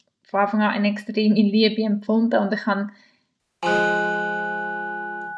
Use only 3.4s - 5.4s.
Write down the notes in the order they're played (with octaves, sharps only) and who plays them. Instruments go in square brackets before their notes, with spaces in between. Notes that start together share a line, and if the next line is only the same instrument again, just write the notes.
[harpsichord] F3 G#3 [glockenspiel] G#5 F#6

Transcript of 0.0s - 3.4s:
von Anfang an eine extreme Liebe empfunden und ich habe